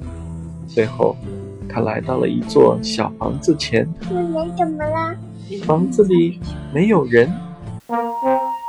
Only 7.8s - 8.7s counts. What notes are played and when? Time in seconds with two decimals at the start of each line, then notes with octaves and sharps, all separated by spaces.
7.90 A#3 A#5
8.24 C4